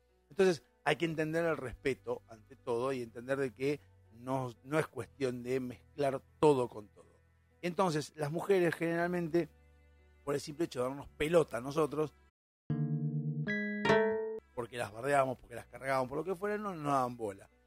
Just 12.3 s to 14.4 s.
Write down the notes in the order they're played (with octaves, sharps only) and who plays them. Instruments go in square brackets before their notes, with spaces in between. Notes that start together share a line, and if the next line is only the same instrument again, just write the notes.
[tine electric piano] D3 D#3 A#3
G#3 G#6 B6
[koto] A3 A#4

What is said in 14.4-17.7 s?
porque las bardeábamos, porque las cargábamos, por lo que fuera, no nos daban bola.